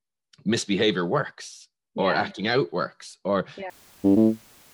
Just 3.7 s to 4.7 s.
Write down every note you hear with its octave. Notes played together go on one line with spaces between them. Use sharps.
G2
A2